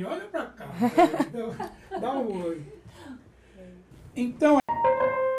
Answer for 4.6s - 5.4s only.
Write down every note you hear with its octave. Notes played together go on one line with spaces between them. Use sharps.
A#5
C5
C5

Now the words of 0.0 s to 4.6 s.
olha para cá. Dá um oi. Então